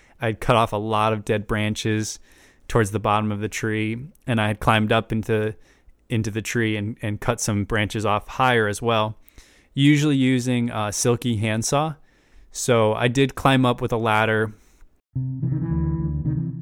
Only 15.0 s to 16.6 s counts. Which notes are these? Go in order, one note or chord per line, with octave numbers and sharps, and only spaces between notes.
C3
C3 E3
D#3
E3
D2
D2
C3 D#3
E3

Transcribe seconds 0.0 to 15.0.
I'd cut off a lot of dead branches towards the bottom of the tree, and I had climbed up into into the tree and, and cut some branches off higher as well, usually using a silky handsaw. So I did climb up with a ladder